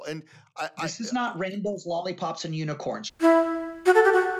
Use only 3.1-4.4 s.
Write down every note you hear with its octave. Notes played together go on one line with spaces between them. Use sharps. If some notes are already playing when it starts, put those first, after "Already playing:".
E4
F#4
A4
G4
F#4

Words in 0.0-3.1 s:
And I, this I, is not rainbows, lollipops, and unicorns.